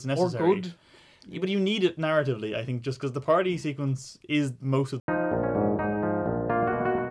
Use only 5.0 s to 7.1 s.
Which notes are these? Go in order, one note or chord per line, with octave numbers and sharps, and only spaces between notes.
F3 D#4
A#1
C#4
G#2
G#2 D#4
F3
A#1
A#3 F4
F#4
B2
F#4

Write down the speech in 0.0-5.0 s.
or necessary. good. But you need it narratively, I think, just because the party sequence is most of